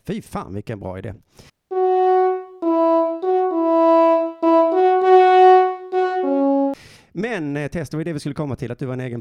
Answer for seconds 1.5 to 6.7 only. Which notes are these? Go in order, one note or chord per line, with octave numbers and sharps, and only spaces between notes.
F#4
E4
F#4
E4
E4
F#4
F#4
F#4
C#4